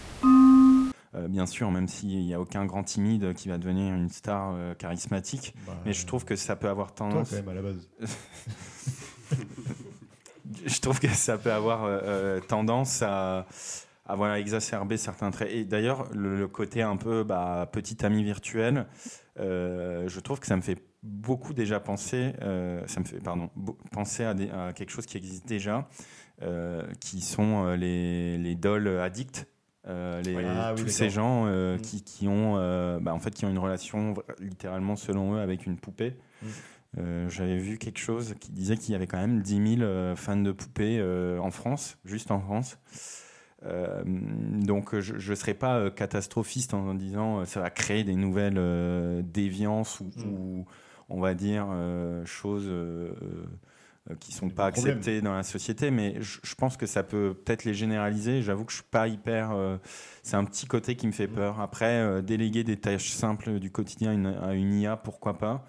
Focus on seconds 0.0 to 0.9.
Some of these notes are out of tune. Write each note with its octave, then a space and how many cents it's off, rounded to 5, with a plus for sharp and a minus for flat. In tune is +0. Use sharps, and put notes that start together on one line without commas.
C4 +10 D#6 +0